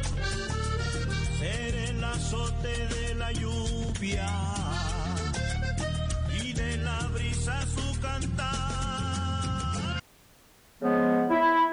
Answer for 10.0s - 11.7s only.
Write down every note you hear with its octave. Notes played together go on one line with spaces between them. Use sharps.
C#3 F3 G#3 B3
E4